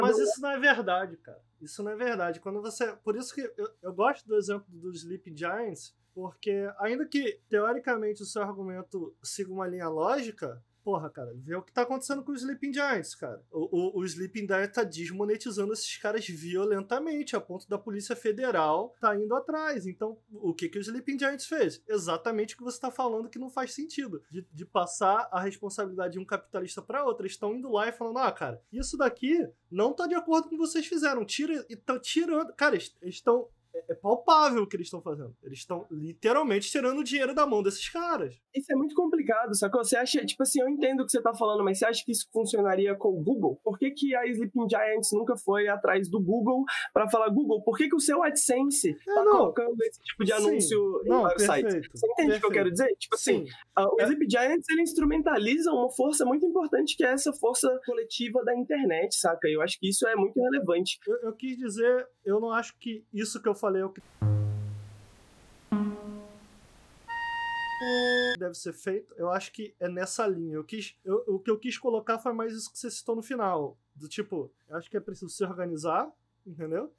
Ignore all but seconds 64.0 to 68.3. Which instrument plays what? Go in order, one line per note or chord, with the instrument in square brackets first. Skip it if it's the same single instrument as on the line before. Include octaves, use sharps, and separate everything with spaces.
[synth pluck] G#2
G#3
[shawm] A#5
[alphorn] B3 [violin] G#6 A6